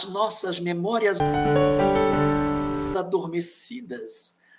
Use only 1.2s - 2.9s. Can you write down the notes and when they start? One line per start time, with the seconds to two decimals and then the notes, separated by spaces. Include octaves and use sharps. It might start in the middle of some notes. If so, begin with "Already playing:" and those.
Already playing: D3 G5
1.34 F#5
1.45 D3
1.56 C#5
1.79 G3 G4
1.95 A4
2.12 D3 A4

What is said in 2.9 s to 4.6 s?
adormecidas,